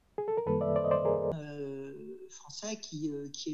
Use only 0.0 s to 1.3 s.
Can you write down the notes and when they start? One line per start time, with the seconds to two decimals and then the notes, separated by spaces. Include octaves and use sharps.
0.18 G#4
0.28 A4
0.37 A#4
0.46 F#2 D#3 G3 A#3 A4 B4
0.61 D5 E5
0.76 C5 D5
0.85 D#5
0.91 C5 D5
1.05 G#4 A#4